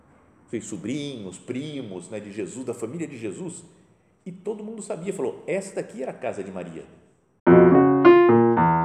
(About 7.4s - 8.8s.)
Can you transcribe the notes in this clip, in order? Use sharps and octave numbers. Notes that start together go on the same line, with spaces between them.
F2 B2
C#3 F#4
F4
A#2
E2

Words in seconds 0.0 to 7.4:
sobrinhos, primos né, de Jesus, da família de Jesus, e todo mundo sabia, falou, essa daqui era a casa de Maria.